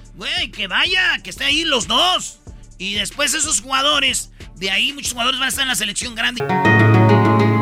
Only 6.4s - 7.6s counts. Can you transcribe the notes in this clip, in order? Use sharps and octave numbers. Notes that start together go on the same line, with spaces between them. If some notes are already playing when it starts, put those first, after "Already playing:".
Already playing: C#3
F#3
A2 D#5
A2
F#3
G#3
A2
G#3